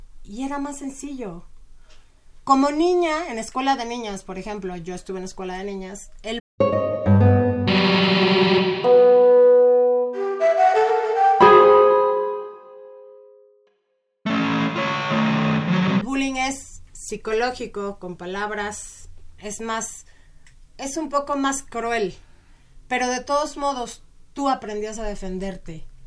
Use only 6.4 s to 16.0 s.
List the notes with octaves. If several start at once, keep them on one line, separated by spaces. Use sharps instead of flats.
C#5
D#5
G2
B3
F#3 G3
B3
G4
E5
F#5
A4
A#4
A4
G5
G#4 C5 B5
A3 C#4
F4 C#5
D#3 A3
F3 F#3
G3 C4